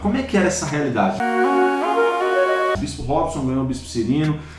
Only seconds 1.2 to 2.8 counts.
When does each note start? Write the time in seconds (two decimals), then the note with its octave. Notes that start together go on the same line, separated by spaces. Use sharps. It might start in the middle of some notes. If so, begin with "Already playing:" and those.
Already playing: A#3 F#4
1.44 C#4
1.82 F4 G#4
1.96 A#4
2.21 F#4 D#5
2.34 C#5
2.46 D#5
2.59 D#5